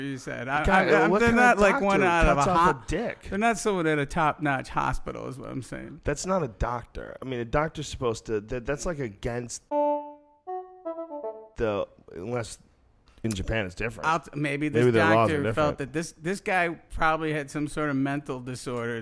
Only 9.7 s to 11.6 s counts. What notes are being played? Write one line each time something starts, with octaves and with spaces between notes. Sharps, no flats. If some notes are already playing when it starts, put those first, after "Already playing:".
D4
F#4
E4
E4
D4
A3